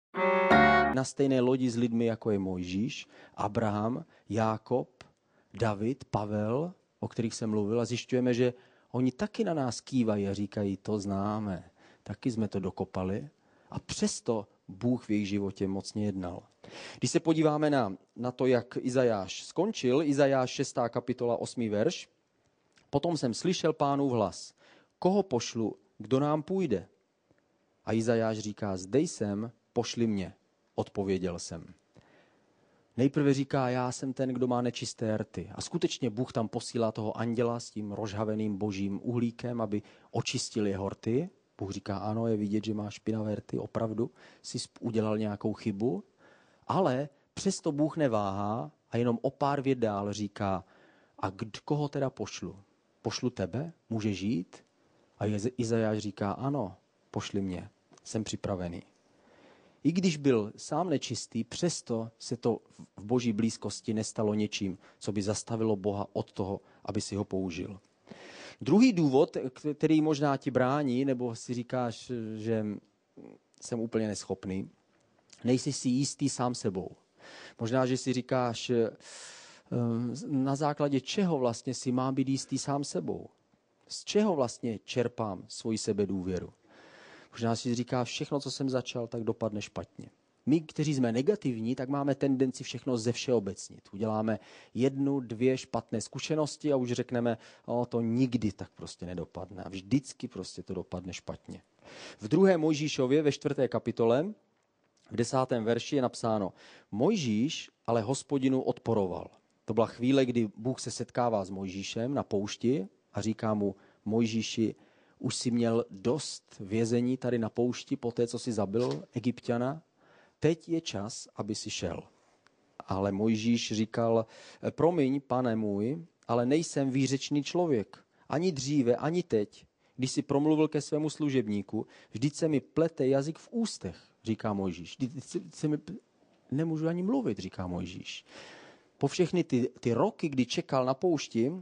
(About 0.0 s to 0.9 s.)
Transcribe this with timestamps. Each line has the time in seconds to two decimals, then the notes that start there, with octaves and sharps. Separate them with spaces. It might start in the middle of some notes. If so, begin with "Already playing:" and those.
0.16 F#3 G3
0.51 D2 F#4 F5 A#6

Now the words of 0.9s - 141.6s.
na stejné lodi s lidmi, jako je Mojžíš, Abraham, Jákob, David, Pavel, o kterých jsem mluvil, a zjišťujeme, že oni taky na nás kývají a říkají, to známe, taky jsme to dokopali. A přesto Bůh v jejich životě mocně jednal. Když se podíváme na, na to, jak Izajáš skončil, Izajáš 6. kapitola 8. verš, potom jsem slyšel pánův hlas, koho pošlu, kdo nám půjde? A Izajáš říká, zde jsem, pošli mě, odpověděl jsem. Nejprve říká, já jsem ten, kdo má nečisté rty. A skutečně Bůh tam posílá toho anděla s tím rozhaveným božím uhlíkem, aby očistil jeho rty. Bůh říká, ano, je vidět, že máš špinavé rty, opravdu jsi udělal nějakou chybu, ale přesto Bůh neváhá a jenom o pár věd dál říká, a koho teda pošlu? Pošlu tebe? Může žít? A Izajáš říká, ano, pošli mě, jsem připravený. I když byl sám nečistý, přesto se to v boží blízkosti nestalo něčím, co by zastavilo Boha od toho, aby si ho použil. Druhý důvod, který možná ti brání, nebo si říkáš, že jsem úplně neschopný, nejsi si jistý sám sebou. Možná, že si říkáš, eh, na základě čeho vlastně si mám být jistý sám sebou. Z čeho vlastně čerpám svoji sebedůvěru. Možná si říkáš, všechno, co jsem začal, tak dopadne špatně my, kteří jsme negativní, tak máme tendenci všechno ze všeobecnit. Uděláme jednu, dvě špatné zkušenosti a už řekneme, o, to nikdy tak prostě nedopadne. A vždycky prostě to dopadne špatně. V druhé Mojžíšově ve čtvrté kapitole v desátém verši je napsáno, Mojžíš ale hospodinu odporoval. To byla chvíle, kdy Bůh se setkává s Mojžíšem na poušti a říká mu, Mojžíši, už si měl dost vězení tady na poušti po té, co si zabil egyptiana teď je čas, aby si šel. Ale Mojžíš říkal, promiň, pane můj, ale nejsem výřečný člověk. Ani dříve, ani teď. Když si promluvil ke svému služebníku, vždyť se mi plete jazyk v ústech, říká Mojžíš. Se mi nemůžu ani mluvit, říká Mojžíš. po všechny ty, ty roky, kdy čekal na poušti,